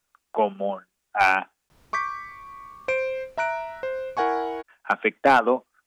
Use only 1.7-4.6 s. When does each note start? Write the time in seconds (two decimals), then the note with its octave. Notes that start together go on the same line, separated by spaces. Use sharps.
1.93 C#6 D6 G6 B6
2.88 C5 D7
3.37 E5 A#5 F#6 D7
3.83 C5
4.17 E4 A#4 F#5 G#5 C#6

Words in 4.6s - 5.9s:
afectado,